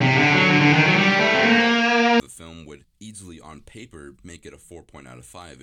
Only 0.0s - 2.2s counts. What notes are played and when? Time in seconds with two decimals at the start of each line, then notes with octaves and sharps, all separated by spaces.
0.02 C3
0.18 D3
0.33 F#3
0.49 D3
0.61 D3
0.73 D#3
0.85 F#3
0.96 G3
1.20 A3
1.34 C4
1.44 A#3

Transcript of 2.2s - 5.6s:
the film would easily, on paper, make it a 4.0 out of 5.